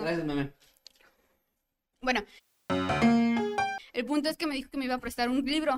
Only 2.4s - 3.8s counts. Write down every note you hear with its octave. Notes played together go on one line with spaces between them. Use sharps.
F#2
D2
A#3
G#4
G5